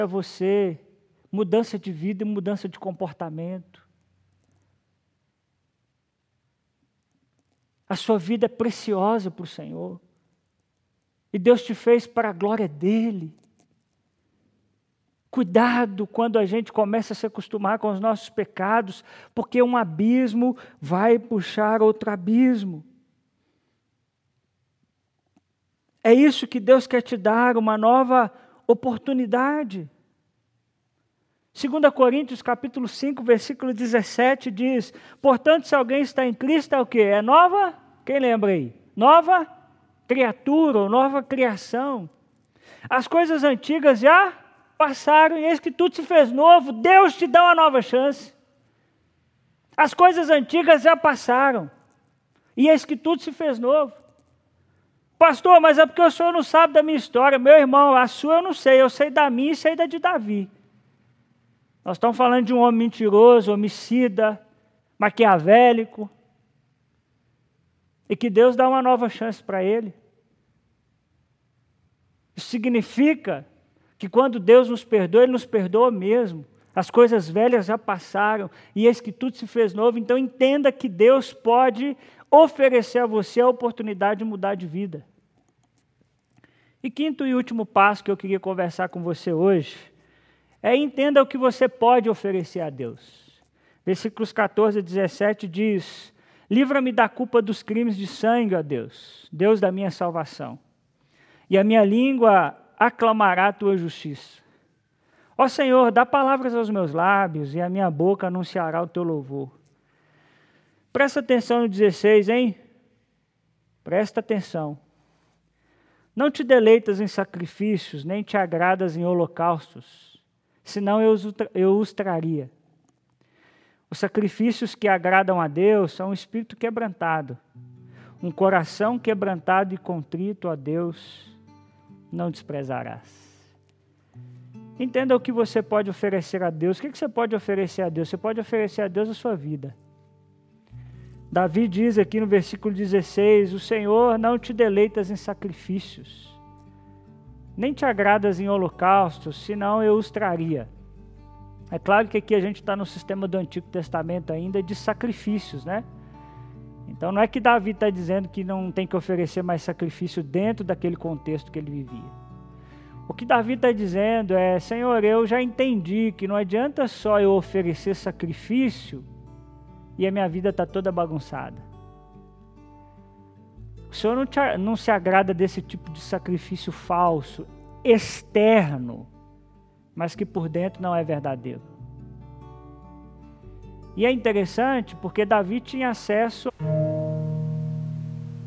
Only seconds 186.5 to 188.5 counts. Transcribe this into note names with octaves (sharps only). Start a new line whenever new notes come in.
A#2 D#3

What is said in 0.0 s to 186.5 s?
você mudança de vida e mudança de comportamento. A sua vida é preciosa para o Senhor. E Deus te fez para a glória dEle. Cuidado quando a gente começa a se acostumar com os nossos pecados, porque um abismo vai puxar outro abismo. É isso que Deus quer te dar, uma nova oportunidade. 2 Coríntios capítulo 5, versículo 17 diz: Portanto, se alguém está em Cristo, é o que? É nova? Quem lembra aí? Nova criatura ou nova criação. As coisas antigas já passaram e eis que tudo se fez novo. Deus te dá uma nova chance. As coisas antigas já passaram e eis que tudo se fez novo. Pastor, mas é porque o senhor não sabe da minha história. Meu irmão, a sua eu não sei, eu sei da minha e sei da de Davi. Nós estamos falando de um homem mentiroso, homicida, maquiavélico. E que Deus dá uma nova chance para ele. Isso significa que quando Deus nos perdoa, Ele nos perdoa mesmo. As coisas velhas já passaram e eis que tudo se fez novo. Então entenda que Deus pode oferecer a você a oportunidade de mudar de vida. E quinto e último passo que eu queria conversar com você hoje é entenda o que você pode oferecer a Deus. Versículos 14 e 17 diz: Livra-me da culpa dos crimes de sangue, ó Deus, Deus da minha salvação. E a minha língua aclamará a tua justiça. Ó Senhor, dá palavras aos meus lábios e a minha boca anunciará o teu louvor. Presta atenção no 16, hein? Presta atenção. Não te deleitas em sacrifícios, nem te agradas em holocaustos senão eu os, eu os traria. Os sacrifícios que agradam a Deus são um espírito quebrantado. Um coração quebrantado e contrito a Deus não desprezarás. Entenda o que você pode oferecer a Deus. O que você pode oferecer a Deus? Você pode oferecer a Deus a sua vida. Davi diz aqui no versículo 16: O Senhor não te deleitas em sacrifícios nem te agradas em holocaustos, senão eu os traria. É claro que aqui a gente está no sistema do Antigo Testamento ainda de sacrifícios, né? Então não é que Davi está dizendo que não tem que oferecer mais sacrifício dentro daquele contexto que ele vivia. O que Davi está dizendo é: Senhor, eu já entendi que não adianta só eu oferecer sacrifício e a minha vida está toda bagunçada. O Senhor não, te, não se agrada desse tipo de sacrifício falso, externo, mas que por dentro não é verdadeiro. E é interessante porque Davi tinha acesso